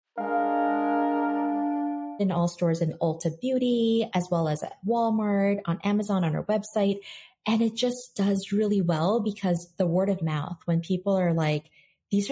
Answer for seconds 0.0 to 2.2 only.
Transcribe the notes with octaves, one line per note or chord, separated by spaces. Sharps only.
G#3 D4 A#4 F5